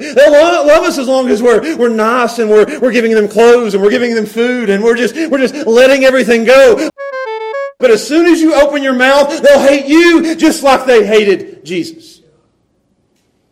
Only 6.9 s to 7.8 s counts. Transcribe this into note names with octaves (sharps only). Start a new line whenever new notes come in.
C#5
C5
A4
A4
C#5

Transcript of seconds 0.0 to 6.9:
They'll lo- love us as long as we're, we're nice and we're, we're giving them clothes and we're giving them food and we're just, we're just letting everything go.